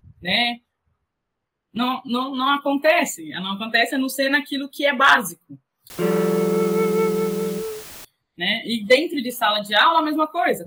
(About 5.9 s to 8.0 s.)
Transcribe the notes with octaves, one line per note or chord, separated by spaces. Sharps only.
F3 G3 A4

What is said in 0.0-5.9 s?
né? não, não, não acontece. Não acontece a não ser naquilo que é básico.